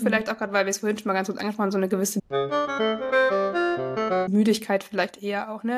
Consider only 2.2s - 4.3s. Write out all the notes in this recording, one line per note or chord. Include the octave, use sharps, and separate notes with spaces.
C#3
D4
C#4
A3
C4
C4
G3
F4
C3
A3
F#3